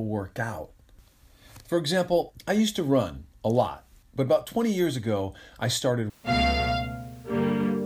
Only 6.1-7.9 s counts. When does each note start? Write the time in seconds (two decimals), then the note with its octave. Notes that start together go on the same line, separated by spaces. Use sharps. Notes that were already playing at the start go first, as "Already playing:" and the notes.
6.26 C#2 B2 F#3 A3 F5
7.27 G2 D3 G3 A#3